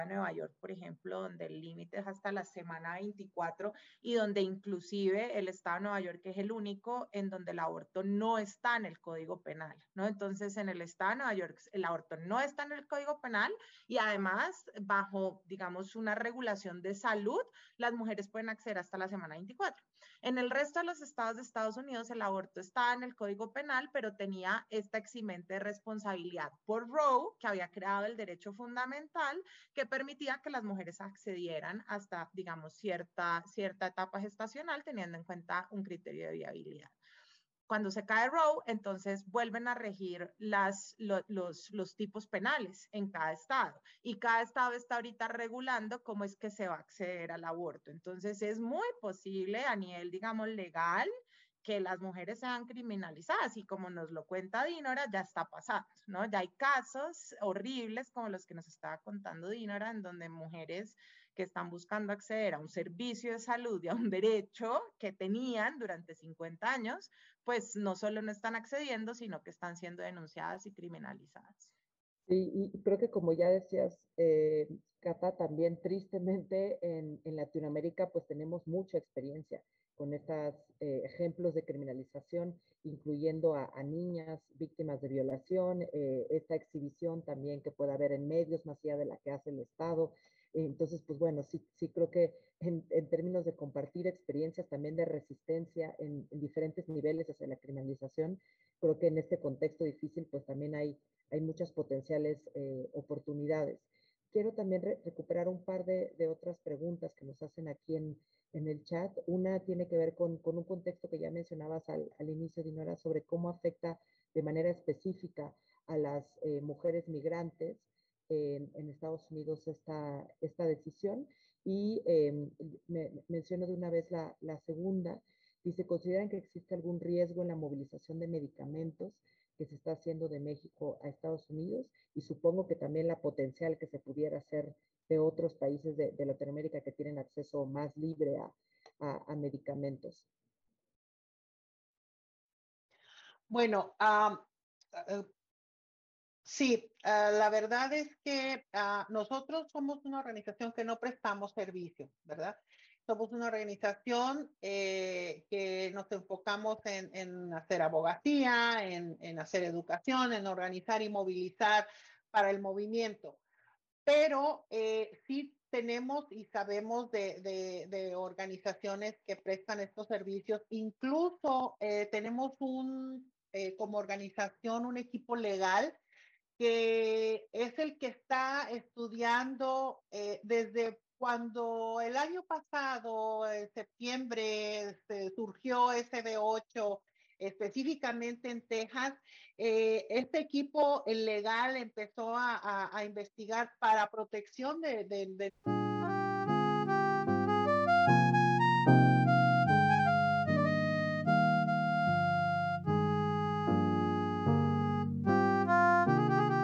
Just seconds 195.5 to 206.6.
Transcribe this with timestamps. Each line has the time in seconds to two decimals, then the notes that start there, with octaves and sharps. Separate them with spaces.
195.66 A#2 G3 D4 F4 G#4
196.02 F4
196.07 G4
196.47 D3 G#3 C4 F4 G#4
196.87 G4
197.26 G#2 G3 C4 F4 G4
197.47 G#4
197.66 D5
197.87 F5
198.07 C3 F3 A#3 F4 G#5
198.33 G#5
198.60 A#5
198.87 C3 F3 A#3 D#4 G5
199.27 F5
199.66 G2 D3 G#3 G5
199.89 G#5
199.98 G5
200.06 F5
200.46 G#2 D#3 G3 A#3 D4 D#5
200.56 D5
200.65 D#5
201.26 D#3 G3 A#3 D#4 F5
201.67 F5
202.07 G2 D3 F3
202.86 G2 D#3 G#3 G#4
203.67 G2 F3 A#3 D4 F4
204.46 G2 D3 G3 A#3
205.26 G#2 G3 C4 F4 G4
205.67 F4
206.07 C3 D#3 A#3 D4 F4 G4
206.17 G#4
206.28 G4
206.37 G#4
206.49 G4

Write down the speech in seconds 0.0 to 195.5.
de Nueva York, por ejemplo, donde el límite es hasta la semana 24 y donde inclusive el estado de Nueva York es el único en donde el aborto no está en el Código Penal, ¿no? Entonces, en el estado de Nueva York el aborto no está en el Código Penal y además, bajo, digamos, una regulación de salud, las mujeres pueden acceder hasta la semana 24. En el resto de los estados de Estados Unidos, el aborto está en el Código Penal, pero tenía esta eximente responsabilidad por Roe, que había creado el derecho fundamental que permitía que las mujeres accedieran hasta, digamos, cierta, cierta etapa gestacional, teniendo en cuenta un criterio de viabilidad. Cuando se cae Roe, entonces vuelven a regir las, los, los tipos penales en cada estado y cada estado está ahorita regulando cómo es que se va a acceder al aborto. Entonces es muy posible a nivel, digamos, legal que las mujeres sean criminalizadas y como nos lo cuenta Dinora, ya está pasando, ¿no? Ya hay casos horribles como los que nos estaba contando Dinora, en donde mujeres que están buscando acceder a un servicio de salud y a un derecho que tenían durante 50 años, pues no solo no están accediendo, sino que están siendo denunciadas y criminalizadas. Sí, y creo que como ya decías, eh, Cata, también tristemente en, en Latinoamérica pues tenemos mucha experiencia con estos eh, ejemplos de criminalización, incluyendo a, niñas víctimas de violación, eh, esta exhibición también que puede haber en medios más allá de la que hace el Estado. Entonces, pues bueno, sí, sí creo que en, términos de compartir experiencias también de resistencia en, diferentes niveles hacia la criminalización, creo que en este contexto difícil, pues también hay, hay muchas potenciales eh, oportunidades. Quiero también recuperar un par de, de otras preguntas que nos hacen aquí en, en el chat. Una tiene que ver con, un contexto que ya mencionabas al, inicio, Dinora, sobre cómo afecta de manera específica a las eh, mujeres migrantes en, Estados Unidos esta, esta decisión. Y em, me, menciono de una vez la, la segunda. Dice, ¿consideran que existe algún riesgo en la movilización de medicamentos que se está haciendo de México a Estados Unidos? Y supongo que también la potencial que se pudiera hacer de otros países de, Latinoamérica que tienen acceso más libre a, medicamentos? Bueno, eh, sí, ah, la verdad es que ah, nosotros somos una organización que no prestamos servicio, ¿verdad? Somos una organización eh, que nos enfocamos en, hacer abogacía, en, en, hacer educación, en organizar y movilizar para el movimiento pero eh, sí tenemos y sabemos de, organizaciones que prestan estos servicios. Incluso eh, tenemos un, como organización, un equipo legal que es el que está estudiando desde cuando el año pasado, en septiembre, surgió SB8 específicamente en Texas, eh, este equipo legal empezó a, investigar para protección de,